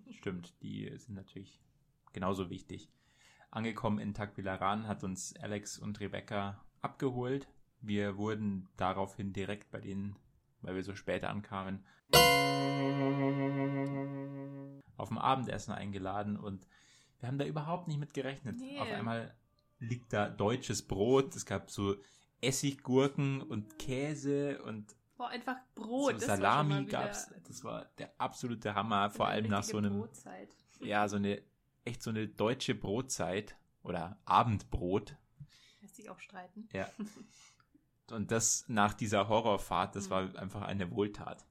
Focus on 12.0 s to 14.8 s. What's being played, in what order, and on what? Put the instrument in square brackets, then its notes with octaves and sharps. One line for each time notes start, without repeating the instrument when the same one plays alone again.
[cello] C#3 [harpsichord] B4 F5 C6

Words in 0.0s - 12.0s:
Stimmt, die sind natürlich genauso wichtig. Angekommen in Tagbilaran hat uns Alex und Rebecca abgeholt. Wir wurden daraufhin direkt bei denen, weil wir so spät ankamen,